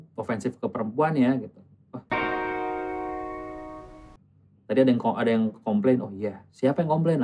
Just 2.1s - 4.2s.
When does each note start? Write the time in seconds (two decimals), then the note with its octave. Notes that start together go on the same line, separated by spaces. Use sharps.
2.12 D#4 F#4 A#4 C5